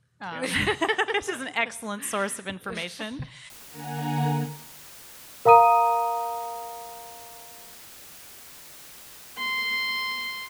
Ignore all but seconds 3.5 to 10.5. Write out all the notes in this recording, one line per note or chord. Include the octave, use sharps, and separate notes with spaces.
D3 A#3 F#5 G#5 A#5
A#4 F5 A#5 D#6 D#7
C6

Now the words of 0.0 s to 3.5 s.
um, this is an excellent source of information